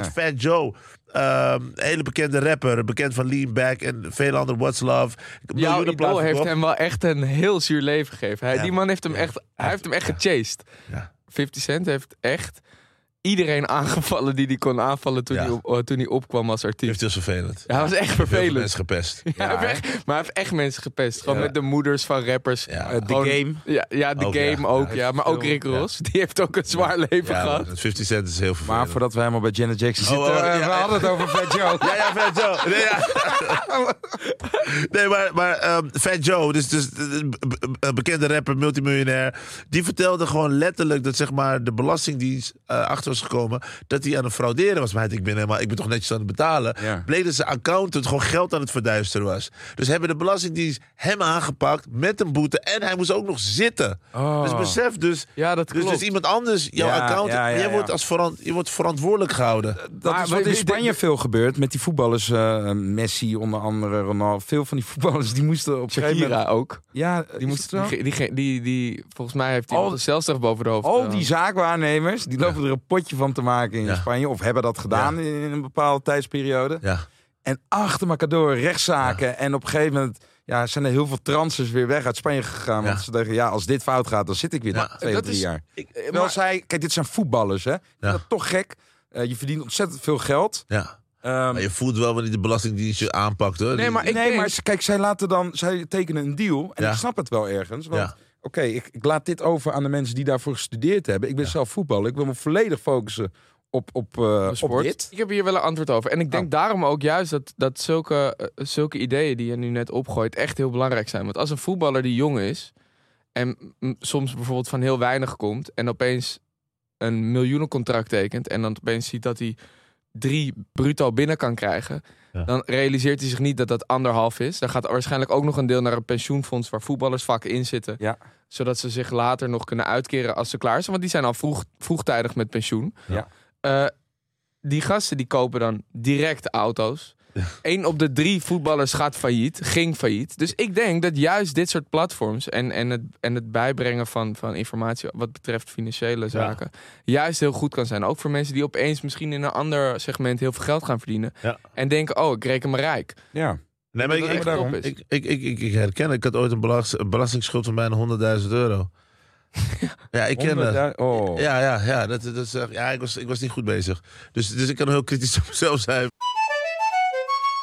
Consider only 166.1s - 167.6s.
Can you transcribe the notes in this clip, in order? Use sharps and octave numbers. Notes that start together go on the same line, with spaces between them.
B5
A5
D5
E5
A5
F#5
C5
C#6
C#6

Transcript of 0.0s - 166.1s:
dat Fat Joe, een hele bekende rapper, bekend van Lean Back en vele andere What's Love. Jouw idool platen heeft hem wel echt een heel zuur leven gegeven. Hij, Ja. Die man heeft hem echt, hij heeft hem echt gechased. Ja. 50 Cent heeft echt iedereen aangevallen die hij kon aanvallen toen, Ja. hij, op, oh, toen hij opkwam als artiest. Heeft heel vervelend. Ja, dat was echt vervelend. mensen gepest. Ja, hij echt- maar hij heeft echt mensen gepest. Gewoon Ja. met de moeders van rappers. Ja. Eh, The Gewoon- Game. Ja, ja de Ook, game ja. ook. Ja, maar ook Rick Ross. Die heeft ook een zwaar leven Ja, gehad. man, 50 Cent is heel vervelend. Maar voordat we helemaal bij Janet Jackson Oh, zitten, oh, eh, ja, we ja. hadden het over Fat Joe. Ja, ja, Fat Joe. Nee, ja. nee maar, maar ehm, Fat Joe, dus, dus een bekende rapper, multimiljonair, die vertelde gewoon letterlijk dat zeg maar, de Belastingdienst eh, achter was gekomen dat hij aan het frauderen was. Maar hij ik ben, helemaal, ik ben toch netjes aan het betalen. Ja. Bleek dat zijn accountant gewoon geld aan het verduisteren was. Dus hebben de Belastingdienst hem aangepakt met een boete en hij moest ook nog zitten. Oh. Dus besef dus, Ja, dat dus, klopt. dus iemand anders, jouw Ja, accountant, ja, ja, jij ja. wordt, als verant, je wordt verantwoordelijk gehouden. Dat Maar is wat in Spanje veel gebeurt met die voetballers. eh, Messi onder andere, Ronaldo. Veel van die voetballers die moesten op een gegeven moment... Shakira ook. Ja, Die, is moest, het zo? die, die, die, die, volgens mij heeft hij Al- celstraf boven de hoofd. Al eh, die zaakwaarnemers, die lopen er een potje van te maken in Ja. Spanje. Of hebben dat gedaan in, in een bepaalde tijdsperiode. Ja. En achter elkaar door rechtszaken. En op een gegeven moment ja, zijn er heel veel transfers weer weg uit Spanje gegaan. Want ze dachten, ja, als dit fout gaat, dan zit ik weer Ja, na twee dat of drie is- jaar. ik- Terwijl maar- zij, kijk, dit zijn voetballers, hè. Dat toch gek. Eh, je verdient ontzettend veel geld. Ja. Ehm, Maar je voelt wel wanneer de Belastingdienst je aanpakt hoor. Nee, maar ik nee, denk- maar ze- kijk, zij laten dan, zij tekenen een deal. En Ja. ik snap het wel ergens. Want Oké, ik, ik laat dit over aan de mensen die daarvoor gestudeerd hebben. Ik ben zelf voetballer. Ik wil me volledig focussen op, op, eh, dit. Ik heb hier wel een antwoord over. En ik denk Oh. daarom ook juist dat, dat zulke, eh, zulke ideeën die je nu net opgooit echt heel belangrijk zijn. Want als een voetballer die jong is en soms bijvoorbeeld van heel weinig komt en opeens een miljoenencontract tekent en dan opeens ziet dat hij drie bruto binnen kan krijgen, Ja. dan realiseert hij zich niet dat dat anderhalf is. Dan gaat waarschijnlijk ook nog een deel naar een pensioenfonds waar voetballers vaak in zitten. Ja. Zodat ze zich later nog kunnen uitkeren als ze klaar zijn. Want die zijn al vroeg, vroegtijdig met pensioen. Ja. Eh, die gasten die kopen dan direct auto's. Eén op de drie voetballers gaat failliet, ging failliet. Dus ik denk dat juist dit soort platforms en, en, het, en het bijbrengen van, van informatie wat betreft financiële zaken, juist heel goed kan zijn. Ook voor mensen die opeens misschien in een ander segment heel veel geld gaan verdienen. Ja. En denken, oh, ik reken me rijk. Ja. Nee, maar ik, ik, daarom. ik, ik, ik, herken, ik had ooit een, belast, een belastingsschuld van bijna 100.000 euro. Ja, ik ken dat. 100.000 Oh. Ja, ja, ja, dat, dat is, ja ik, was, ik was niet goed bezig. Dus, dus ik kan heel kritisch op mezelf zijn.